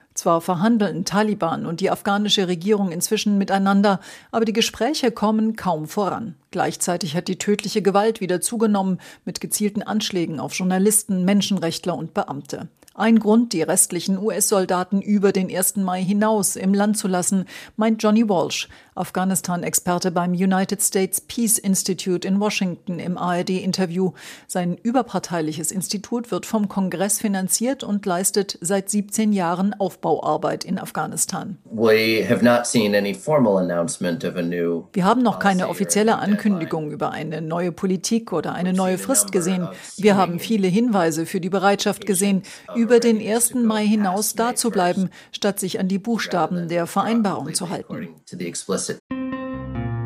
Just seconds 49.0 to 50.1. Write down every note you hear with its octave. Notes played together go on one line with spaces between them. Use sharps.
C4
C4
C2
A#2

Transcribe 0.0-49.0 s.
Zwar verhandeln Taliban und die afghanische Regierung inzwischen miteinander, aber die Gespräche kommen kaum voran. Gleichzeitig hat die tödliche Gewalt wieder zugenommen mit gezielten Anschlägen auf Journalisten, Menschenrechtler und Beamte. Ein Grund, die restlichen US-Soldaten über den 1. Mai hinaus im Land zu lassen, meint Johnny Walsh, Afghanistan-Experte beim United States Peace Institute in Washington im ARD-Interview. Sein überparteiliches Institut wird vom Kongress finanziert und leistet seit 17 Jahren Aufbauarbeit in Afghanistan. Wir haben noch keine offizielle Ankündigung über eine neue Politik oder eine neue Frist gesehen. Wir haben viele Hinweise für die Bereitschaft gesehen, über den 1. Mai hinaus dazubleiben, statt sich an die Buchstaben der Vereinbarung zu halten.